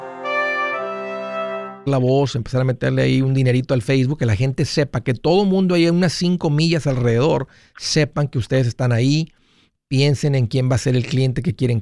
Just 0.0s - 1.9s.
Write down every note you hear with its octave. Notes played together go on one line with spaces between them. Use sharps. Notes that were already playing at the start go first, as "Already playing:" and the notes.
Already playing: C3 F3
D5
C3 G3 E5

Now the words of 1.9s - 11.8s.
la voz, empezar a meterle ahí un dinerito al Facebook, que la gente sepa, que todo el mundo ahí unas cinco millas alrededor, sepan que ustedes están ahí, piensen en quién va a ser el cliente que quieren